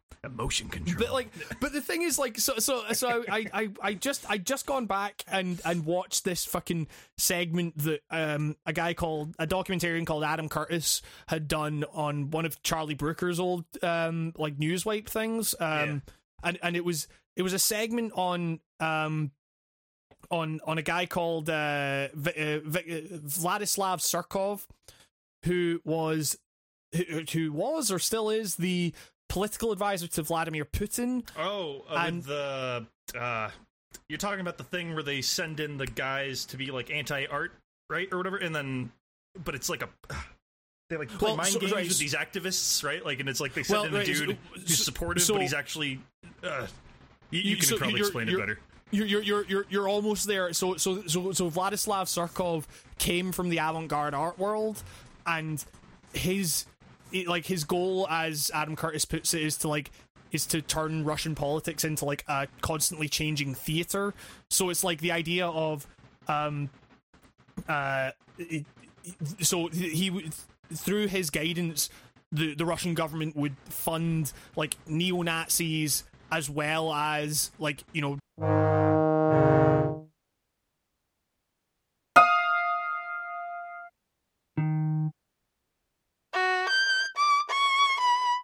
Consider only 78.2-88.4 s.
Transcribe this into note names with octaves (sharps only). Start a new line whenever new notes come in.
G#2 D#3
F2 A#2 C#3
F5 D#6
D#3
F#4
G6
D6
C#6
B5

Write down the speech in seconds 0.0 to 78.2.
Emotion control. but like, but the thing is, like, so so so I I I just I just gone back and and watched this fucking segment that um a guy called a documentarian called Adam Curtis had done on one of Charlie Brooker's old um like newswipe things um and and it was it was a segment on um on on a guy called uh, v- uh, v- uh, Vladislav Surkov who was who, who was or still is the political advisor to Vladimir Putin oh, uh, and- the uh, you're talking about the thing where they send in the guys to be like anti-art, right, or whatever, and then but it's like a. They like play Well, mind so- games right, with these activists, right? Like, and it's like they send Well, in a right, dude so- who's supportive, so- but he's actually. Uh, you, you, can so probably you're- explain it you're- better. you're you're you're you're you're almost there. So so so so Vladislav Surkov came from the avant-garde art world, and his it- like his goal, as Adam Curtis puts it, is to like is to turn Russian politics into like a constantly changing theater. So it's like the idea of um uh it- so he through his guidance the the Russian government would fund like neo Nazis as well as like you know